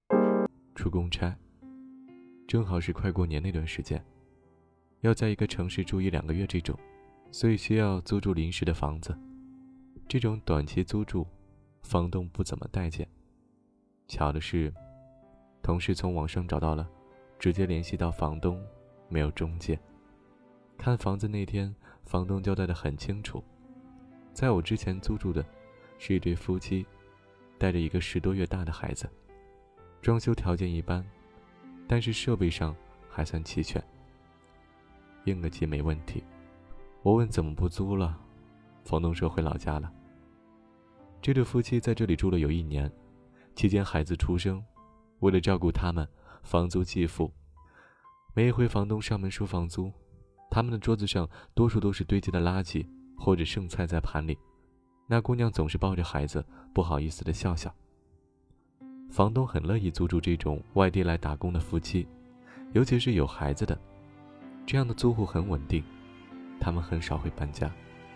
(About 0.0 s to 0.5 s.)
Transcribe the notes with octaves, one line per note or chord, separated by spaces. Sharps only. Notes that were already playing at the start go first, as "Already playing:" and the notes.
G3 A#3 D#4 G#4 C5